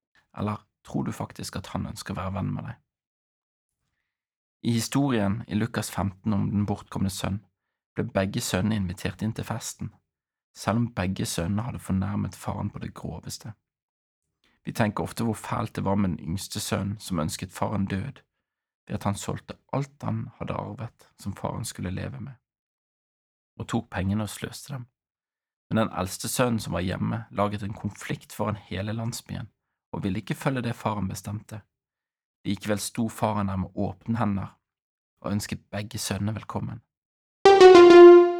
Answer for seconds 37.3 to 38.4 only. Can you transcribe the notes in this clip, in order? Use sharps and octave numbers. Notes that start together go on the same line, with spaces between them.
G4
F#4
F4
F4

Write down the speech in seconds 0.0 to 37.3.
eller tror du faktisk at han ønsker å være venn med deg? I historien i Lukas 15 om den bortkomne sønn ble begge sønnene invitert inn til festen, selv om begge sønnene hadde fornærmet faren på det groveste. Vi tenker ofte hvor fælt det var med den yngste sønnen som ønsket faren død, ved at han solgte alt han hadde arvet som faren skulle leve med, og tok pengene og sløste dem. Men den eldste sønnen som var hjemme, laget en konflikt foran hele landsbyen og ville ikke følge det faren bestemte. Likevel sto faren der med åpne hender og ønsket begge sønnene velkommen.